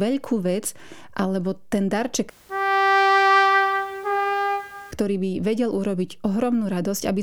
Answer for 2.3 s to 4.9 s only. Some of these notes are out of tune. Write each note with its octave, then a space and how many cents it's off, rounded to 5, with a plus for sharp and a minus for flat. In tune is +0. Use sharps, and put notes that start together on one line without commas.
G4 -5
G4 +40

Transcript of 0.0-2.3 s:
veľkú vec, alebo ten darček,